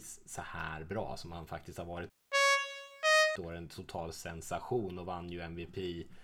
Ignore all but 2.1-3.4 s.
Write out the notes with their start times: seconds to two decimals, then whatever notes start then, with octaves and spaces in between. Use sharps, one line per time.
2.33 C#5
3.04 D#5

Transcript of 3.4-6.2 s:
Då en total sensation och vann ju MVP